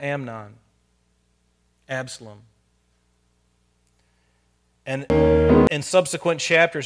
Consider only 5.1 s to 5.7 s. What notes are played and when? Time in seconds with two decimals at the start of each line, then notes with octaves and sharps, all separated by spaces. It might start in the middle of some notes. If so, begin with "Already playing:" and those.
Already playing: D#2 D#3 A#3 C#4
5.49 D#3 G#3 B3